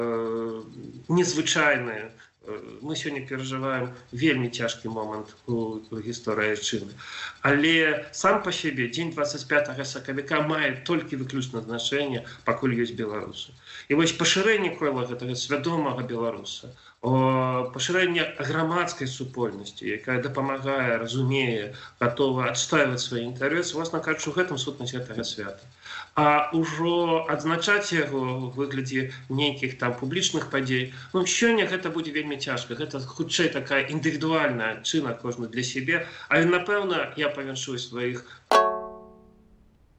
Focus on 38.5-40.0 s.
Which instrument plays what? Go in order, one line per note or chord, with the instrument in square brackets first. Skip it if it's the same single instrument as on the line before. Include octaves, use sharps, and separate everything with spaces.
[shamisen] F#3 A3 C#5